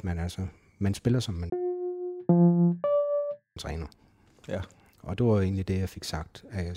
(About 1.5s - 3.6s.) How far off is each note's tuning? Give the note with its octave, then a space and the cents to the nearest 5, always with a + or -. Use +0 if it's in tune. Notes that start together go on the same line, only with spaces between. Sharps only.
F4 +45
F3 -20
D5 -20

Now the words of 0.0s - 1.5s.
man altså, man spiller som man